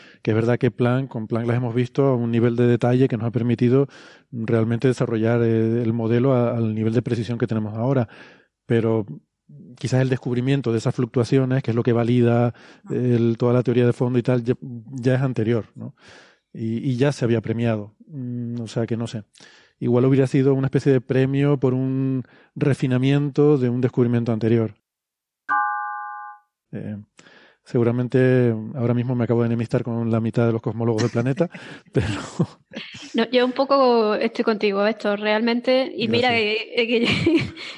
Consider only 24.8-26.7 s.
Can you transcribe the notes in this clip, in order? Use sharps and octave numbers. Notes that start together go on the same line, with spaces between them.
G#5 C6 D6 F#6 G6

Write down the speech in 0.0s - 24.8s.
Que es verdad que Planck, con Planck las hemos visto a un nivel de detalle que nos ha permitido realmente desarrollar eh, el modelo al nivel de precisión que tenemos ahora. Pero quizás el descubrimiento de esas fluctuaciones, que es lo que valida toda la teoría de fondo y tal, ya, es anterior, ¿no? Y, ya se había premiado. Mm, o sea que no sé. Igual hubiera sido una especie de premio por un refinamiento de un descubrimiento anterior.